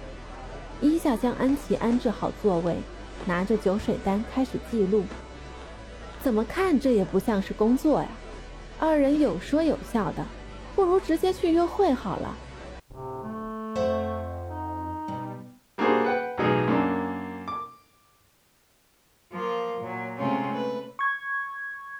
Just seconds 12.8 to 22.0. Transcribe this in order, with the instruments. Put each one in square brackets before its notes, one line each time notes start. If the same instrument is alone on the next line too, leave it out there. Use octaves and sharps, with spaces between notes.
[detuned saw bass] D1 [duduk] C3
[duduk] A3
[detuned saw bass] F2 [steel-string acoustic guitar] C5 E5 F#5
[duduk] D#4
[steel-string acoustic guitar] B2 [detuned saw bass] G3
[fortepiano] G3 A#3 D4 F#4 G#4 C5
B4 F#5 G5
B1 A2 E3 F#3 D#4 G#4
F#2 A#3 C#4 D4
D6
[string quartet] F3 A#3 F4
A#2 F#3
C3 G#3 A3 C4 C#4 F4
A3 B4
[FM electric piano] C#6 G#6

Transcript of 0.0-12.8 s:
伊夏将安琪安置好座位，拿着酒水单开始记录。怎么看这也不像是工作呀。二人有说有笑的，不如直接去约会好了。